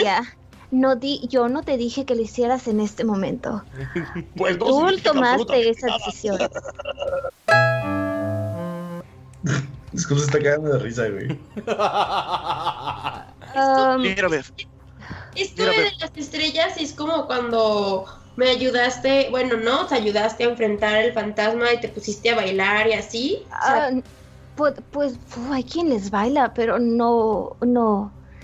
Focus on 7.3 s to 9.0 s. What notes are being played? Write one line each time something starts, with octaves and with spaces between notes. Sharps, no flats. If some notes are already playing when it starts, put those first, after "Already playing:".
B2 E5 G#5
G2 D4
G#2
F3